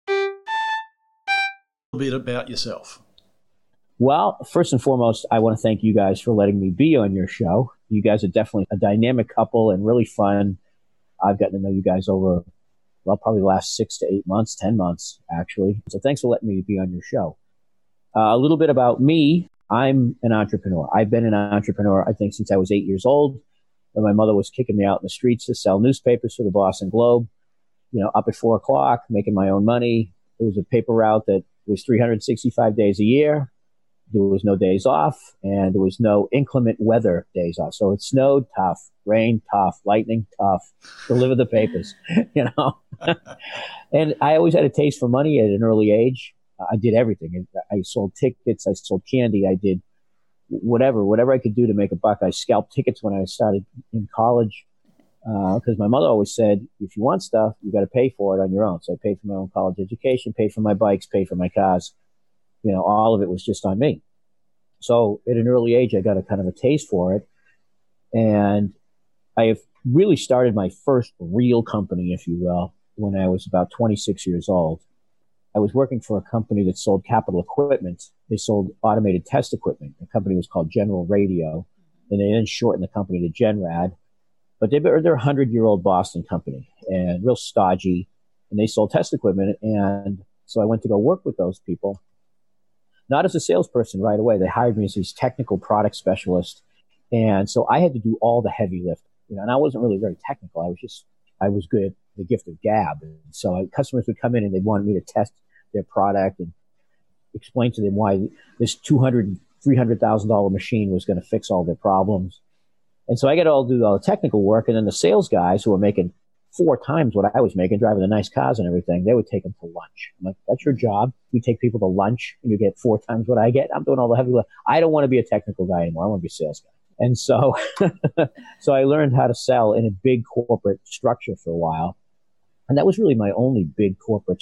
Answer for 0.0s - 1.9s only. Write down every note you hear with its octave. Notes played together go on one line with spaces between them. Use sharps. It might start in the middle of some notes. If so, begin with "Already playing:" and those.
G4
A5
G5